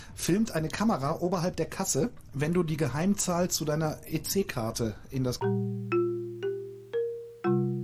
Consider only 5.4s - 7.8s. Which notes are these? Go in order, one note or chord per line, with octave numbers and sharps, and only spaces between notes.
A#2 G3 G4
F4
G4
A#4
C3 G3 F4